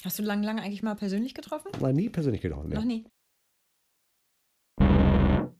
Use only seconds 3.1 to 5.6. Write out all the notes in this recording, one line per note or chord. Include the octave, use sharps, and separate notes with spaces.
F1 C#2 G3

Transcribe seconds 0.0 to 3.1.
Hast du lang, lang eigentlich mal persönlich getroffen? Mal nie persönlich getroffen. Nee. Noch nie?